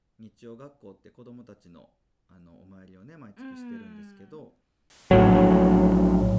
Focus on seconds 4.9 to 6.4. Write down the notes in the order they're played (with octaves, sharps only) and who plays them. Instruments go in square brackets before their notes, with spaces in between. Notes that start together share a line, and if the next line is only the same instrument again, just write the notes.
[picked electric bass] A#1 A2 F#3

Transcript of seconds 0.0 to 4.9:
日曜学校って子どもたちのあのお参りをね毎月してるんですけど